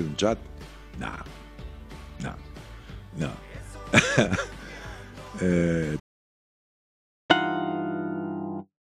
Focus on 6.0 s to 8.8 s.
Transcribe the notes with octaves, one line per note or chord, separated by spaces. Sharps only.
G2 E3 D#4 F4 F5 F#5